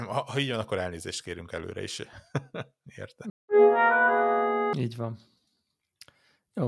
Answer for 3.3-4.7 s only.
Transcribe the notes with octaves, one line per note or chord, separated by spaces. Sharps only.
B2 A#3 G#4
A#4
B4
G#4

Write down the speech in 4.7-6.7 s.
Így van. Jó